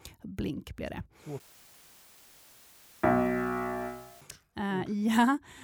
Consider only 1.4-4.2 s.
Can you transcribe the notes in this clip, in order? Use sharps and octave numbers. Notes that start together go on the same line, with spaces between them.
B1